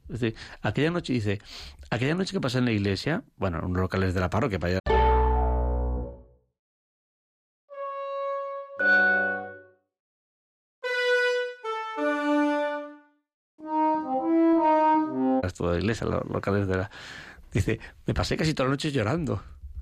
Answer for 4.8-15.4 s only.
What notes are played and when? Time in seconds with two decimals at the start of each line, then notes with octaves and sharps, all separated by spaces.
4.86 B1 A4 D5
7.72 C#5
8.79 G2 F#4 C#5 F#6
10.84 B4
11.63 A4
11.97 D4
13.61 D#4
14.03 C4
14.19 E4
14.54 D#4
15.04 C3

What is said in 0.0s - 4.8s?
Dice, aquella noche, dice, aquella noche que pasé en la iglesia, bueno, en unos locales de la parroquia, para